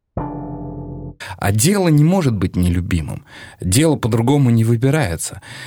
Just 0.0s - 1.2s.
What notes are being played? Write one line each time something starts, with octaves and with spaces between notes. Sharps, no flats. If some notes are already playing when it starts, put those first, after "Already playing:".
F1 C#3 E3 D4